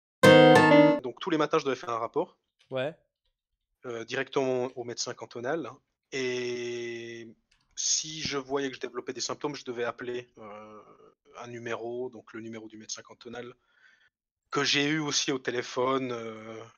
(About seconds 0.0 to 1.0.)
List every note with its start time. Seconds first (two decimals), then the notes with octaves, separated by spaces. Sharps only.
0.23 D#3 B3 C5
0.55 D#3 A5
0.71 D4